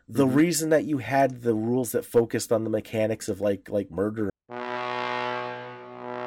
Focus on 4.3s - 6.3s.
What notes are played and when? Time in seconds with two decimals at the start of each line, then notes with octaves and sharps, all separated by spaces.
4.50 B2
5.68 B2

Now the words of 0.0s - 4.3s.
the mm-hmm. reason that you had the rules that focused on the mechanics of like like murder